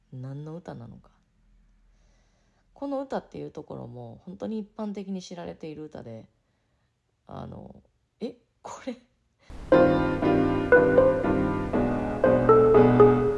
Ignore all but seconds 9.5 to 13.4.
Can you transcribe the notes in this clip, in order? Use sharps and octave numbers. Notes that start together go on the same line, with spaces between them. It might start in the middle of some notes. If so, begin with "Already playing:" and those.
G2 D#3 G3 C4 F4 C5
G2 D#3 G3 C4 F4
G2 D#3 G3 C4 F4 B4
C5
G2 D#3 G3 C4 F4
B1 B2 G#3 B3 D4
B1 B2 G#3 B3 D4 C5
A4
B1 B2 G#3 B3 D4 G#4
G#4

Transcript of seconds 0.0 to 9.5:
何の歌なのか。この歌っていうところも本当に一般的に知られている歌であのえこれ